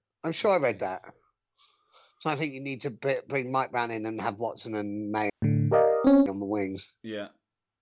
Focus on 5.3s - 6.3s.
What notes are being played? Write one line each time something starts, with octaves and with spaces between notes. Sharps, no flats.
A2 D3
G4 A#4 D5 D#5 F5
C4 C#4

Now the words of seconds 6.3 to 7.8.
on the wings. Yeah.